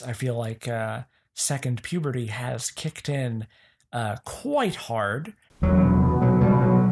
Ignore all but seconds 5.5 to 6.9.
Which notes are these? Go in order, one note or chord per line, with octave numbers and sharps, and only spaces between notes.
E2 F#3
B2
B2
B2 F#3
B2 G3
B2 F#3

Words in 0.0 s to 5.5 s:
I feel like uh, second puberty has kicked in uh, quite hard,